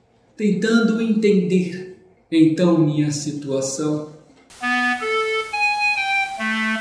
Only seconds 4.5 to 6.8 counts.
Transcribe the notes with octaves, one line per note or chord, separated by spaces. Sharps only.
B3
A4
G#5
G5
A3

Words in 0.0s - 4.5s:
tentando entender então minha situação.